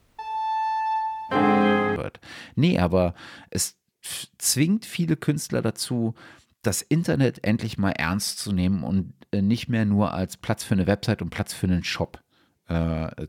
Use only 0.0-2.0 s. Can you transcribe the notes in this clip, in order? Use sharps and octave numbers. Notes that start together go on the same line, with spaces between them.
A5
G#2 D3 F3 C4 G#4 C5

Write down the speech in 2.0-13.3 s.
wird. Nee, aber es zwingt viele Künstler dazu, das Internet endlich mal ernst zu nehmen und äh, nicht mehr nur als Platz für eine Website und Platz für einen Shop äh,